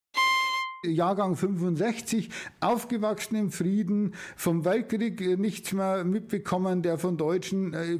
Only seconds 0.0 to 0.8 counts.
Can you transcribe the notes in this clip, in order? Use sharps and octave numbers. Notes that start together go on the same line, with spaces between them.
C6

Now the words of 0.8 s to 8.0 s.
Jahrgang 65, aufgewachsen im Frieden, vom Weltkrieg äh, nichts mehr mitbekommen, der von Deutschen äh,